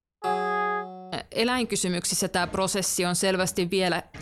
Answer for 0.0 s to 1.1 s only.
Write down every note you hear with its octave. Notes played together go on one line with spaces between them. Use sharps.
F#3 G#4